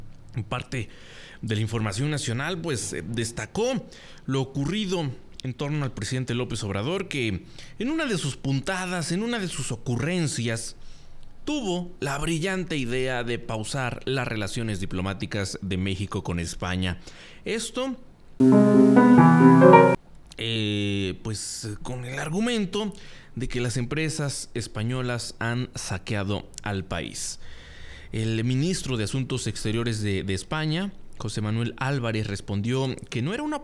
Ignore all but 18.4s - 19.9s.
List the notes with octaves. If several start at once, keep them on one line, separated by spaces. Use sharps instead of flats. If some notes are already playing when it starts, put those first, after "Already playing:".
Already playing: C3
G#3
C3
B3
E3
C3
F#3 C5
A#4